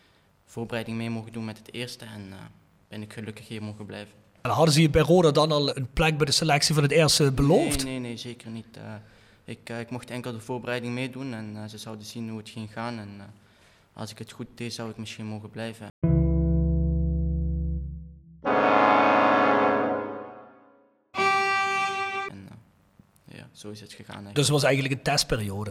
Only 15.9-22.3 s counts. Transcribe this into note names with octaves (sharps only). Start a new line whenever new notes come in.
C#2 E3
D2 G#2 C3 B3 C#4
G4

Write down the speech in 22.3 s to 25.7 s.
En ja, zo is het gegaan. Eigenlijk. Dus het was eigenlijk een testperiode.